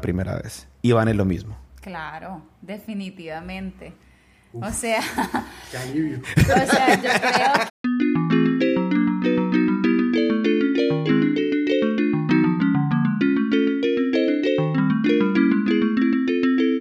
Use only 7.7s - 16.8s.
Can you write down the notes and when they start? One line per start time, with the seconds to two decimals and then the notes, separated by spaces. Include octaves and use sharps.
7.84 B3
8.00 D4 F4
8.15 E3
8.30 A3 C4 F4 G#4
8.46 C4
8.60 E4 G4 C5
8.76 F#3
8.91 A#3 D4
9.07 F#3
9.22 B3 D#4 F#4 B4
9.38 F#3
9.52 B3 D#4 F#4
9.68 G3
9.84 B3 E4 G4
9.99 B3
10.13 E4 A4 D5
10.30 A3
10.44 D4 F4 A4
10.61 C#4
10.75 F4 A#4 D5
10.90 D#3
11.06 G#3 C4 E4 G#4
11.22 D4
11.36 F#4 A4
11.52 D4
11.67 F#4 A4 C5
11.82 A3
11.98 D4 F4
12.13 D#3
12.29 F#3 B3 D#4 F#4
12.44 F3
12.60 G#3 C#4
12.75 D3
12.91 F3 A#3
13.05 G#3
13.21 C#4 F4
13.36 A3
13.52 C#4 F4 A4
13.67 C#4
13.83 F4 A#4
13.97 C4
14.13 E4 A4 C5 D#5
14.28 D4
14.43 F#4 A4 C5
14.58 D#3
14.74 G3 C4
14.90 A3
15.04 D4 F4 A#4
15.21 G3
15.35 A#3 C#4 E4
15.51 G#3
15.66 B3 E4 G#4
15.82 A3
15.97 C4 E4
16.13 C4
16.28 F4 A4
16.43 C4
16.58 E4 A4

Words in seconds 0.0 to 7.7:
primera vez? Y Van es lo mismo. Claro, definitivamente. O sea, o sea, yo creo